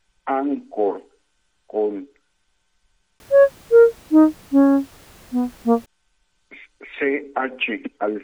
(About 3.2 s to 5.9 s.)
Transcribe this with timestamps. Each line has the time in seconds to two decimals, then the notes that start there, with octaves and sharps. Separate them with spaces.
3.31 C#5
3.71 A#4
4.11 D#4
4.52 C#4
5.32 B3
5.65 A#3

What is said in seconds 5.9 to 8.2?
CH al